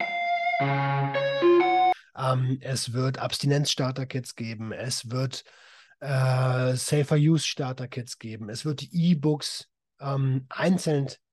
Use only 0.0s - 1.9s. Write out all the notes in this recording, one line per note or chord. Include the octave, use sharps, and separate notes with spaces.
F5
C#3
C#5
F4
F#5